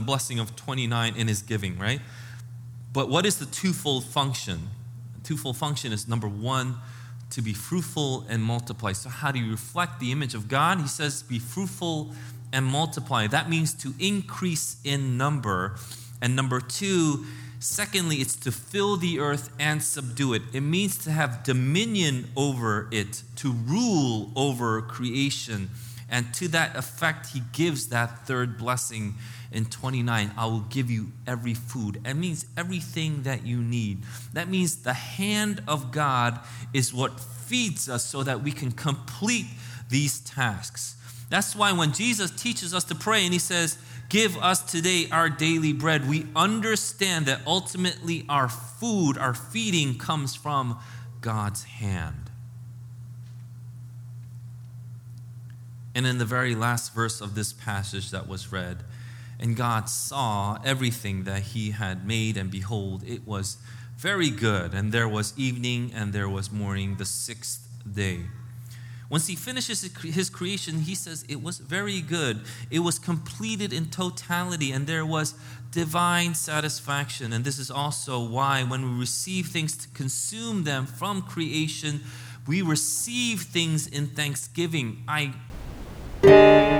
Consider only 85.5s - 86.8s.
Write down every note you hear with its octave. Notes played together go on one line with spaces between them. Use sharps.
D3 G#3 G4 D#5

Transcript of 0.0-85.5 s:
blessing of 29 in his giving, right? But what is the twofold function? Twofold function is number one, to be fruitful and multiply. So, how do you reflect the image of God? He says, be fruitful and multiply. That means to increase in number. And number two, Secondly, it's to fill the earth and subdue it. It means to have dominion over it, to rule over creation. And to that effect, he gives that third blessing in 29 I will give you every food. That means everything that you need. That means the hand of God is what feeds us so that we can complete these tasks. That's why when Jesus teaches us to pray and he says, Give us today our daily bread. We understand that ultimately our food, our feeding comes from God's hand. And in the very last verse of this passage that was read, and God saw everything that he had made, and behold, it was very good. And there was evening and there was morning, the sixth day. Once he finishes his creation, he says it was very good. It was completed in totality, and there was divine satisfaction. And this is also why, when we receive things to consume them from creation, we receive things in thanksgiving. I